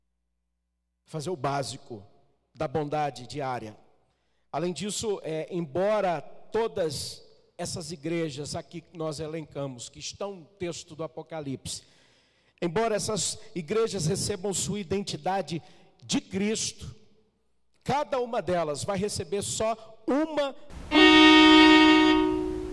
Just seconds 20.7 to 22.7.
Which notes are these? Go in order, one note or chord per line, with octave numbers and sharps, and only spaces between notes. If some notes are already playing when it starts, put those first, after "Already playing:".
D#4 F#4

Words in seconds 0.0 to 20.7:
fazer o básico da bondade diária. Além disso, é, embora todas essas igrejas aqui que nós elencamos, que estão no texto do Apocalipse, Embora essas igrejas recebam sua identidade de Cristo, cada uma delas vai receber só uma